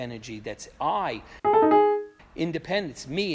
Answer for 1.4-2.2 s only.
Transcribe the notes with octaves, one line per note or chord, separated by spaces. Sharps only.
G#4
A4
D#4
G#4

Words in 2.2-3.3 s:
independence, me